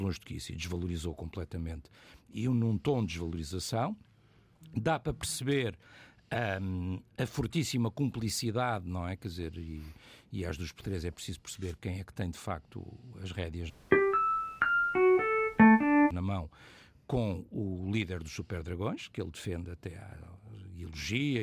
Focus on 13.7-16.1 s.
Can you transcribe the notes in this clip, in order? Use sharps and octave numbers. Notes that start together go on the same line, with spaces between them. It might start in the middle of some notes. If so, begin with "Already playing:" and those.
G4
E6
F6
F#4
A4
A3
D4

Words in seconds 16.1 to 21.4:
na mão com o líder dos Super Dragões, que ele defende até a, elogia